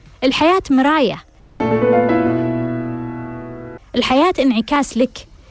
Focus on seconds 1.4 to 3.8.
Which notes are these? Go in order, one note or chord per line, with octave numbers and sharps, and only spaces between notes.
A#2 A3 A4
A3 A4
B3 B4
F4 F5
E4 E5
B2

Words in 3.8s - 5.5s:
الحياة انعكاس لك.